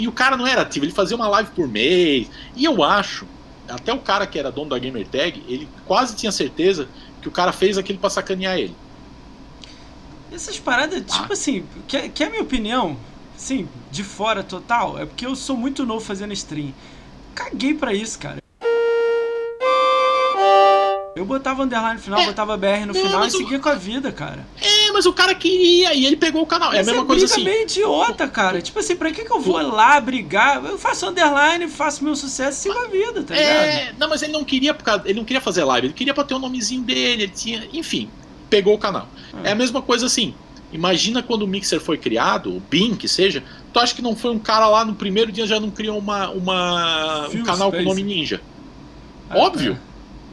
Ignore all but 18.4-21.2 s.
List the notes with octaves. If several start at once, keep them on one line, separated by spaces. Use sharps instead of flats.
A#4
C5 D6
G4 D5